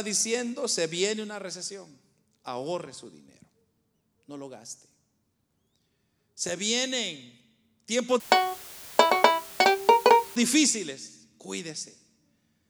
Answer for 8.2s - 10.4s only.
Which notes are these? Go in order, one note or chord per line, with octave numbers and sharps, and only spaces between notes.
F#4
E4
F#4
E4
F#4
G4
A#4
B4
A#4